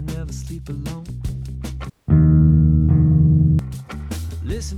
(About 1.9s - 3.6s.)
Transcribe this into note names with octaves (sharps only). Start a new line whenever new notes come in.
F1 D#2 D#3
F1 D#2 D#3